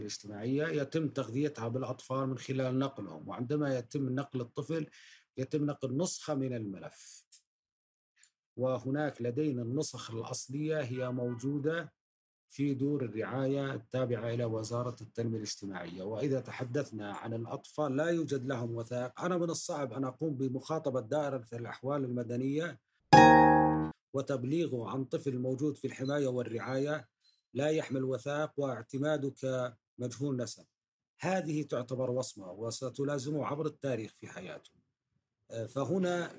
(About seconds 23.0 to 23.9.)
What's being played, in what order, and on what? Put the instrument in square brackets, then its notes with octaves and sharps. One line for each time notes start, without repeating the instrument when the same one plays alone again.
[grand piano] D#2 D#3 [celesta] C5 G5 [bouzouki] G#5 A#5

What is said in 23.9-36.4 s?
وتبليغه عن طفل موجود في الحماية والرعاية. لا يحمل وثائق واعتماده كمجهول نسب. هذه تعتبر وصمة وستلازمه عبر التاريخ في حياته. فهنا